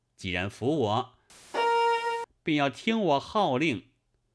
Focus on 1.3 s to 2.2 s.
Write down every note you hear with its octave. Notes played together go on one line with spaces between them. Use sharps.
A#4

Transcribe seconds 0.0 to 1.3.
：“既然服我，